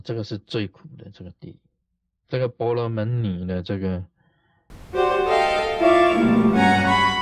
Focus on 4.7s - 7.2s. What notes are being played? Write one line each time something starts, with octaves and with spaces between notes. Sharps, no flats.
F#4 G4 C5 D5 F#5
A4 D#5 F5 G5
E4 F4 D5 E5 F5 C#6
B2 F3 G3 A3 A#3
G2 F#3 C#4 F#5 G#5 A#5
B5 C#6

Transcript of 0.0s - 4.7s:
这个是最苦的这个地。这个婆罗门女的这个